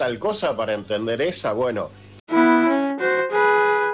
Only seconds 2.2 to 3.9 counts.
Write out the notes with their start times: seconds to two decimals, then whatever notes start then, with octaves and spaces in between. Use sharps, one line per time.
2.30 B3 E4
2.68 C#4
3.00 F#4 C5
3.31 G#4 B4